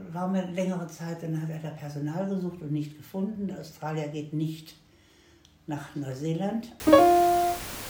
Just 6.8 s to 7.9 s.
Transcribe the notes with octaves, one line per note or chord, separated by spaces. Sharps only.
D#4
C#5
F4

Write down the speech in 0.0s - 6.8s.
waren wir längere Zeit, dann hat er da Personal gesucht und nicht gefunden. Der Australier geht nicht nach Neuseeland,